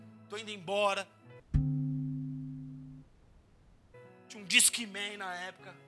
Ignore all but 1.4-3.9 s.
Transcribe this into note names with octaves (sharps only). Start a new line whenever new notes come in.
D3 C4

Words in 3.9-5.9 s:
Tinha um Discman na época.